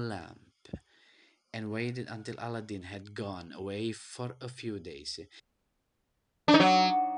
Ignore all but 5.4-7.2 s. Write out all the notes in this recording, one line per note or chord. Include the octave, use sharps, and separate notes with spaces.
D4
D#4
F#3